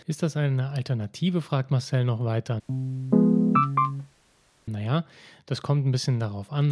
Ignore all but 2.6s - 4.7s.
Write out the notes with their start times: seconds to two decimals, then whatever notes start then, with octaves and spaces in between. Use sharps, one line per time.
2.69 C3
3.12 F3 G#3 B3
3.55 C#3 D6 E6
3.77 C6 D6